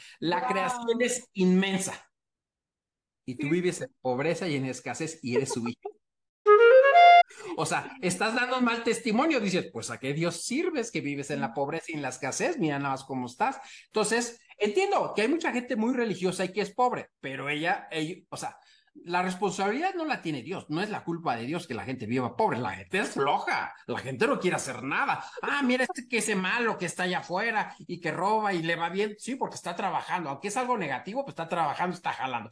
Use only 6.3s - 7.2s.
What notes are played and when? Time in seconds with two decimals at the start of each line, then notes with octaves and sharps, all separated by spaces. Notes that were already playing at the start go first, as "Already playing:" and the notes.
6.45 G#4
6.57 A#4
6.70 C5
6.82 C#5
6.93 F5